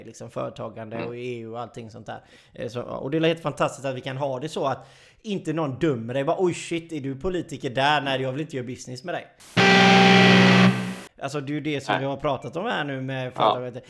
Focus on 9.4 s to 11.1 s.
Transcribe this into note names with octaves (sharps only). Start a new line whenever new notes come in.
B1 G4